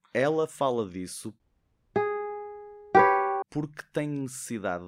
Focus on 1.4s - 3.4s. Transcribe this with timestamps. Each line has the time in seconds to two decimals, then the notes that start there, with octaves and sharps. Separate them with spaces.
1.96 G#4
2.95 G4 B4 C#5